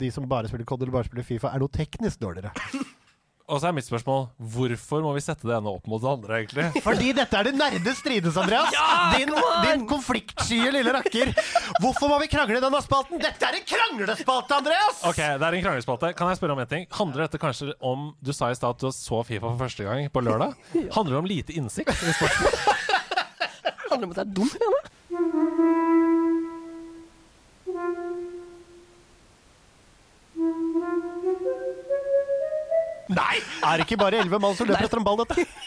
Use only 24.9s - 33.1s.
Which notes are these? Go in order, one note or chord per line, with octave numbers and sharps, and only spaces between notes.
F4
E4
D#4
E4
E4
F#4
F4
E4
E4
F4
F#4
C5
C#5
C#5
D#5
E5